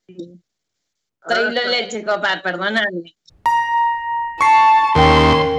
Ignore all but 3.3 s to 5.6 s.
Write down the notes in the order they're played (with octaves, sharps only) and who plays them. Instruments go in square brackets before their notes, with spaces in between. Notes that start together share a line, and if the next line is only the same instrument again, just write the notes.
[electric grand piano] A#5
[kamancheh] A5 [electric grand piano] C#6 C7
[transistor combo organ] D#2 [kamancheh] C#4 C6 [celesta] A#4 G5